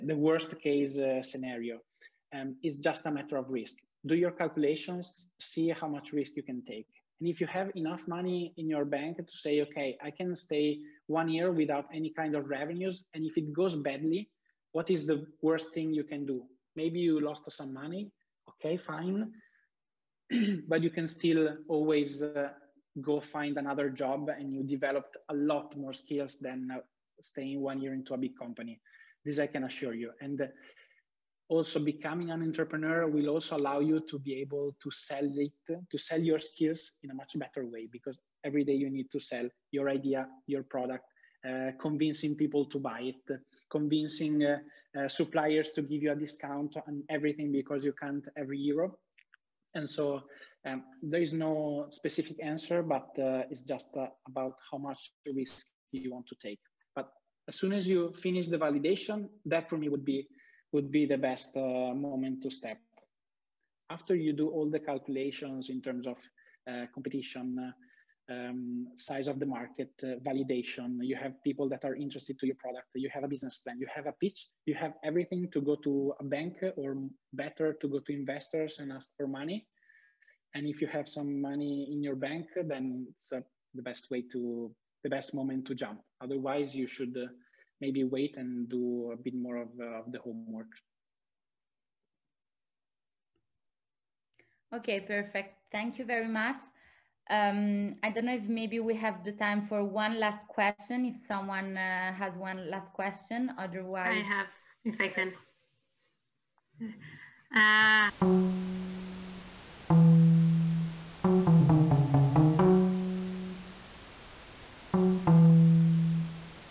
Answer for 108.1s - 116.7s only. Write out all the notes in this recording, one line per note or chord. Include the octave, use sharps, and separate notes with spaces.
F#3
E3
F#3
E3
C#3
D#3
C#3
C#3
D#3
F#3
F#3
E3